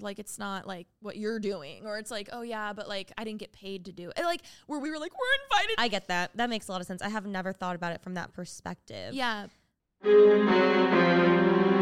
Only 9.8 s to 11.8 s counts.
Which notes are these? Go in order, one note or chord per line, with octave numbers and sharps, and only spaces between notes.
G3 G#3 C4 G#4
F#3 F#4
F3 F4
F#3 F#4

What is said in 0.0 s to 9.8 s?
Like it's not like what you're doing, or it's like, oh yeah, but like I didn't get paid to do it. And, like where we were like, we're invited. I get that. That makes a lot of sense. I have never thought about it from that perspective. yeah,